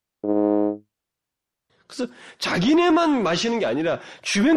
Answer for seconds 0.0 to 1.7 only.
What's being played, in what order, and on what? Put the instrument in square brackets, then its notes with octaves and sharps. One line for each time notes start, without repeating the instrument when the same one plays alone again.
[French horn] G#2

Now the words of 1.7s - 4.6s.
그래서 자기네만 마시는 게 아니라 주변